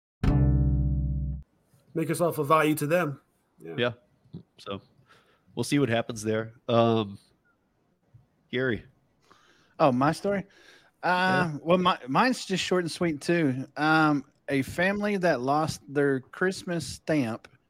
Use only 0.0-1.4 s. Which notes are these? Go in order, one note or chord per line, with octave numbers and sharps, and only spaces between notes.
C2 D3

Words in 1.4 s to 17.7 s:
make yourself a value to them. Yeah. so we'll see what happens there um gary Oh, my story. Uh, Well, my, mine's just short and sweet too. Um, a family that lost their Christmas stamp